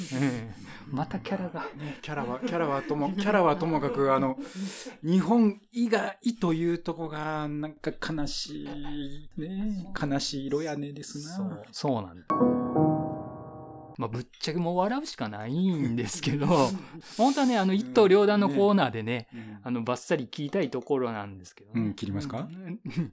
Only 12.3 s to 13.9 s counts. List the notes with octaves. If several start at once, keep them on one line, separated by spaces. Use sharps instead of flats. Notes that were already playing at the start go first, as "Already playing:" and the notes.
Already playing: D#4 C#6
B3
D#3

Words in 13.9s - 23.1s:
まあ、ぶっちゃけもう笑うしかないんですけど、本当はね、あの、一刀両断のコーナーでね、うんあの、バッサリ聞きたいところなんですけどね。うん切りますか？うん